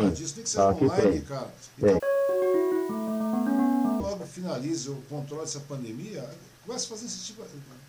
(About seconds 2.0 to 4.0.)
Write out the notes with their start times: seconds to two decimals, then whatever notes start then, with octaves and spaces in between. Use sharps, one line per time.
2.03 C#5
2.15 C#5
2.29 F#4
2.42 F#4
2.54 E4
2.72 E4
2.89 A3
3.07 A3
3.20 A3
3.33 B3
3.47 C#4
3.59 B3
3.84 A3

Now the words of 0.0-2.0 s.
tem. disso, tem que ser ah, online, que cara. Então